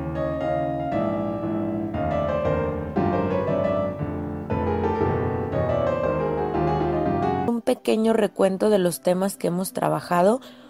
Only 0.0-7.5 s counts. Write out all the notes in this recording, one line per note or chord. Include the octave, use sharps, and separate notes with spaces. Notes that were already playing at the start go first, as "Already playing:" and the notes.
Already playing: D#2 C#3 E3
C#5 D#5
D#2 C#3 E3 D#5 F5
F5
A#1 G#2 E3 D5 E5
A#1 G#2 E3
F1 D#2 D3 D#5 F5
D5 E5
C5 D5
F1 D#2 D3 A#4 C5
G#1 F#2 D3 F4 G4
A#4 C5
B4 C#5
G#1 F#2 D3 D5 E5
D5 E5
F1 F2 D3
F1 F2 D3 A4 B4
G#4 A#4
G4 A4
A#4
F#1 E2 B2 G4 A4
F#1 E2 B2 C#5 D#5
D5 E5
C#5
C5 D5
E1 D#2 D#3 A#4 C5
G#4 A#4
F#4 G#4
E1 D#2 D#3 F4 G4
F#4 G#4
F4 G4
D#4 F4
G#1 F#2 C#3 F4 G4
F#4 G#4